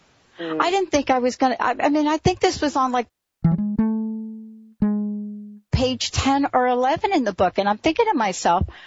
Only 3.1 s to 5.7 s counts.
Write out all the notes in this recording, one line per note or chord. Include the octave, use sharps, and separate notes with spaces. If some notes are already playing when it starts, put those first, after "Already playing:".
E3
F#3
G#3
A3
G#3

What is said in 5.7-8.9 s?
page 10 or 11 in the book and I'm thinking to myself,